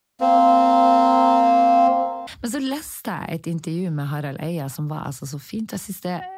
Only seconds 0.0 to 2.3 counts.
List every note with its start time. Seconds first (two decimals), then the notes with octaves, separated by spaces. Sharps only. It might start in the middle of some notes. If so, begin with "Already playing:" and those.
0.20 A#3 C4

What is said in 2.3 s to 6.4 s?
Men så leste jeg et intervju med Harald Eia som var altså så fint. Jeg synes det,